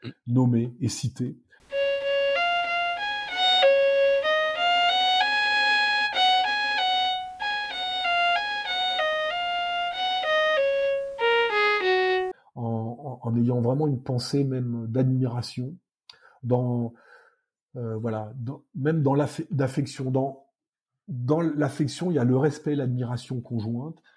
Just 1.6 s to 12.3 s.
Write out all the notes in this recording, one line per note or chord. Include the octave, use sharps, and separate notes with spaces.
C#5
C#5
F5
F5
G#5
F#5
C#5
D#5
F5
F#5
G#5
F#5
G#5
F#5
G#5
F#5
F5
G#5
F#5
D#5
F5
F#5
D#5
C#5
A#4
G#4
F#4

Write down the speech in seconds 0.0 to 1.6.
nommé et cité